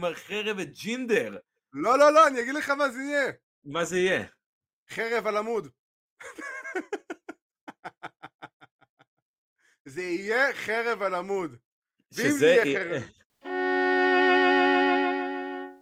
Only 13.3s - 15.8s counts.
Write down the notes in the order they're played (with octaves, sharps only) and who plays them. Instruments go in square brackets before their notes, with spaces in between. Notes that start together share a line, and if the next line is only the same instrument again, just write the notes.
[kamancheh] C#4 F#4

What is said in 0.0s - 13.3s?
החרב את ג'ינדר? לא, לא, לא, אני אגיד לך מה זה יהיה. מה זה יהיה? חרב על עמוד. זה יהיה חרב על עמוד. שזה...